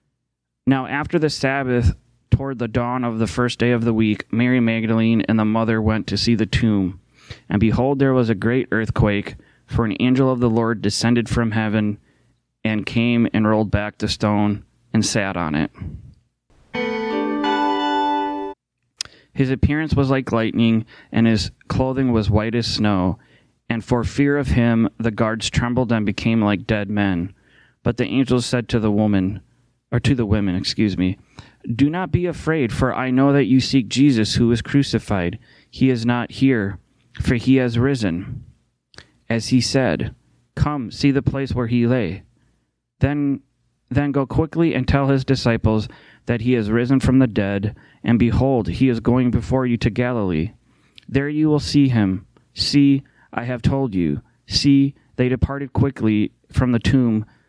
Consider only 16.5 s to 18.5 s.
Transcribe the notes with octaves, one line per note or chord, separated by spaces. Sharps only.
A3 B3
D4 G4 D5
B4 F#5 A5
A5